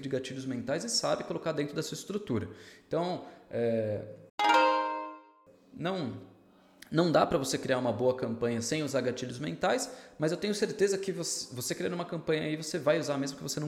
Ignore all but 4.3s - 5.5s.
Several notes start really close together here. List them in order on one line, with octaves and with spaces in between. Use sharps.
G#4 D#4 A#4 C5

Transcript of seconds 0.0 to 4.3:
de gatilhos mentais e sabe colocar dentro da sua estrutura. Então, é,